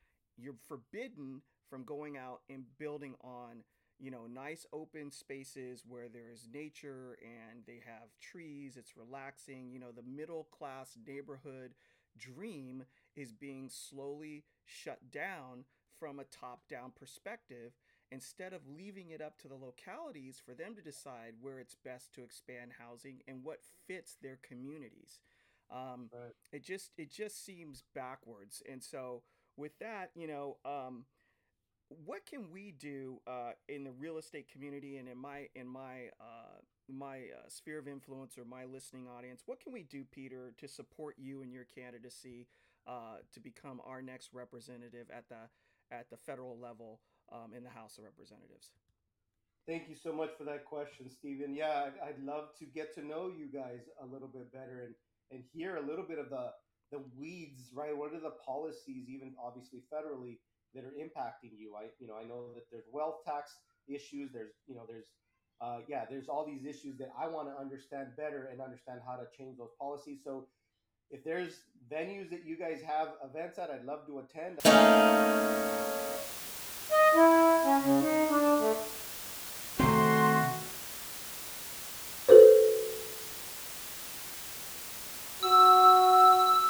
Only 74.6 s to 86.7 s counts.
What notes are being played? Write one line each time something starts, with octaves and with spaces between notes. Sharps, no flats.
A3 A#3 C#4 D#4 F5
D#5
E4
C#4
C#3
D#4
D4
A3
C3 D#3 A3 C4 F#4 C6
F#4 A4 B4 C5
F#4 E6